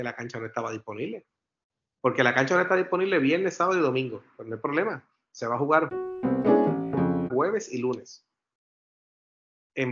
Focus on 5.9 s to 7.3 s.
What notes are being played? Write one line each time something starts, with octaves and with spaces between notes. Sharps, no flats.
F#4
C2 B3 C4
G#3 B3 C#4 D4 E4 G#4
A1
F2 C#3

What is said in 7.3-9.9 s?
jueves y lunes. En